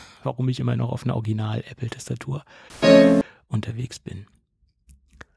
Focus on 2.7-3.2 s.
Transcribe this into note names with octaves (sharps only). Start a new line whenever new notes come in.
C#3 F3 A3 C4 F4 C#5 D#5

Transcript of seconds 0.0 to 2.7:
warum ich immer noch auf einer Original Apple Tastatur